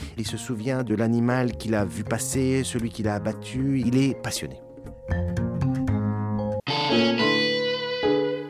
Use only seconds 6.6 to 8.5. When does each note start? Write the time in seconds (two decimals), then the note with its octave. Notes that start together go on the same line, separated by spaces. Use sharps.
6.68 C#3 A4
6.90 A#2 A3 C#4
7.19 A2 D3 B4 C6
8.03 D3 G#4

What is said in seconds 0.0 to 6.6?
Il se souvient de l'animal qu'il a vu passer, celui qu'il a abattu. Il est passionné.